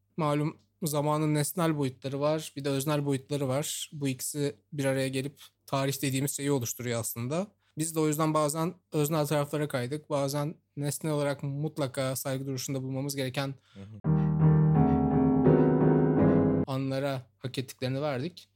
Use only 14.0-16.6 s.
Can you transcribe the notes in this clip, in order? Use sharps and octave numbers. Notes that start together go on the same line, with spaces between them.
D#2 D#3 G3
D#2 D#3 G3
E1 D2 C3
E1 D2 C3
C#2 C3 D#3 F#3 B3
C#2 C3 D#3 F#3 B3
G#1 G2 E3 G#3 C4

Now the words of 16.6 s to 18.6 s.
anlara hak ettiklerini verdik.